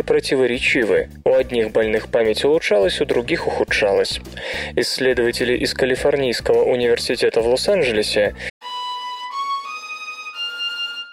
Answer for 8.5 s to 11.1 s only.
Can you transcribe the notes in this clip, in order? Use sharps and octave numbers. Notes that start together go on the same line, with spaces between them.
B5
C#6
D#6
F6